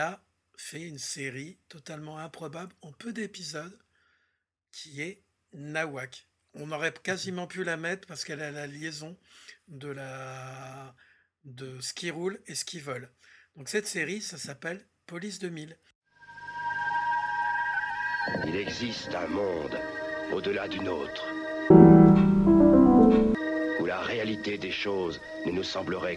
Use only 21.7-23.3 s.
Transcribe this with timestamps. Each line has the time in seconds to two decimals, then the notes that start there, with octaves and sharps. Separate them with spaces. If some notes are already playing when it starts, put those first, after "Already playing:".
Already playing: E3 F#3 G3 A3
21.81 G3
22.47 E4
22.60 D4
22.73 C4
22.86 B3
22.99 A3